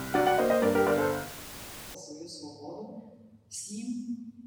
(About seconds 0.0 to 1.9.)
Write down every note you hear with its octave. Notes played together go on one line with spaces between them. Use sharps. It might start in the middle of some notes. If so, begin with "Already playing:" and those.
Already playing: C2
F#3 D5 F#5
D5 F#5
A#3 C5 D#5
C5 D#5
G2 A#4 D5
G4 A#4
G1 A#4 D5
A4 C5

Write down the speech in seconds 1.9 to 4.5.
свою свободу, всім,